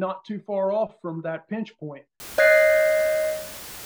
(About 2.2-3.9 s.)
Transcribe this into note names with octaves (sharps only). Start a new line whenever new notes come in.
C#5 D#5 F#6 G#6 A#6 C7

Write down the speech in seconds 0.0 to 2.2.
not too far off from that pinch point,